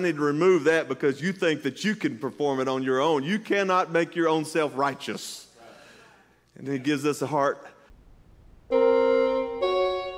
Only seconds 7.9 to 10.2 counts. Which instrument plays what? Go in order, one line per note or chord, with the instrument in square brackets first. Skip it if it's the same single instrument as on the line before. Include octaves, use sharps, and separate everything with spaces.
[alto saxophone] C4 [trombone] A#4
[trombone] F#4 [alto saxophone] C#5